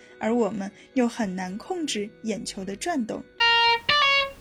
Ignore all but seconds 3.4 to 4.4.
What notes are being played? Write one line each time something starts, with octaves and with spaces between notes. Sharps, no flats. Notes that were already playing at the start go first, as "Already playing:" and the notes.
Already playing: A#4
D5
C#5